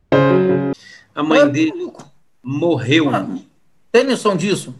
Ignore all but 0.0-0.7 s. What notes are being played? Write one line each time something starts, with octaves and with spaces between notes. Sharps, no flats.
C#3 C5
F#3
C#3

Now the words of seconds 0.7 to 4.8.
A mãe dele morreu. Tem noção disso?